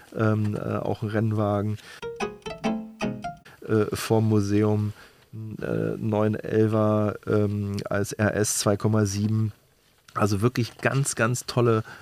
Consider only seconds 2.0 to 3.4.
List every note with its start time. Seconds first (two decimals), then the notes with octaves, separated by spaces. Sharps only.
2.03 A#4
2.20 F#4 G#4 B4 C5 F#5 G#5
2.46 A4 E5
2.64 A3 C4 C#4 E4 A4 C5
3.01 G#2 B2 C#4 D#4 A#5 D#6
3.24 F5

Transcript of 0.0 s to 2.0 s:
ähm, äh, auch ein Rennwagen